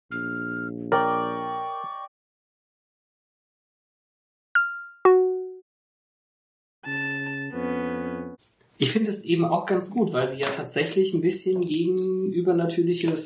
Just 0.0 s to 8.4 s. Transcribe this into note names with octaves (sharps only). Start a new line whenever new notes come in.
A#1 F6
A#4 D5 D#5 G5 C#6
F6
F#4
C#3 A5
F2 B3 C#4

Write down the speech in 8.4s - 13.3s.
Ich finde es eben auch ganz gut, weil sie ja tatsächlich ein bisschen gegen Übernatürliches